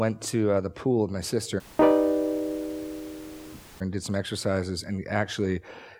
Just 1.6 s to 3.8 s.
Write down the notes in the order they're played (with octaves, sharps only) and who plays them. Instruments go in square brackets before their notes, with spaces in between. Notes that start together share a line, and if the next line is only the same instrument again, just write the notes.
[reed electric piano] D#4 G4 B4 D5